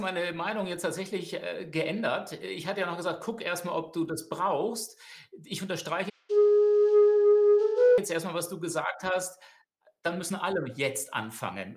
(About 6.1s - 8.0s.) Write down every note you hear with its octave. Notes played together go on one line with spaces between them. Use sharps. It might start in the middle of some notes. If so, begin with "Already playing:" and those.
G#4
A4
B4